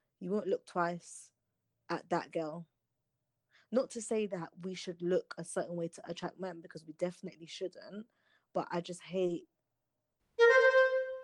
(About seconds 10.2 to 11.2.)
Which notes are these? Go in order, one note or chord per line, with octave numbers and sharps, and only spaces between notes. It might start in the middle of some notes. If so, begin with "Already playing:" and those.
A#4
C5
C5
C5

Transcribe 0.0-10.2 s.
you won't look twice at that girl. Not to say that we should look a certain way to attract men because we definitely shouldn't but i just hate